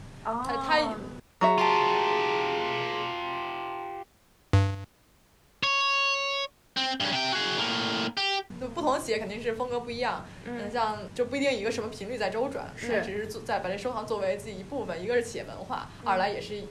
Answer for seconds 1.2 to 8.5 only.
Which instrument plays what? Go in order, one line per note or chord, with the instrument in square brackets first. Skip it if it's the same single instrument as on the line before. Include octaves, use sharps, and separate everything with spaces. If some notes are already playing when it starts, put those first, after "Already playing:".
[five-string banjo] F#3 F#4 E5 [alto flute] G#4
[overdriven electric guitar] F4 G4 [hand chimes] A5 A#5 C6
[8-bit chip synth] G2
[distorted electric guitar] C#5
[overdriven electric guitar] C4
G2 C#4
C3 G5
F#4 G#4
A2 A#3
G4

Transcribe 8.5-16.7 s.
不同的企业肯定是风格不一样。嗯。像就不一定一个什么频率在周转，是只是做在把这收藏作为自己一部分，一个是企业文化，二来也是